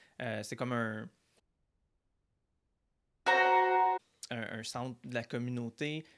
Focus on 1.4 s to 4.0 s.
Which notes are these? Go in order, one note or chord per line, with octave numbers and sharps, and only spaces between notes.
F#4 C5 A#5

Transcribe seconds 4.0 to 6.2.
un, centre de la communauté.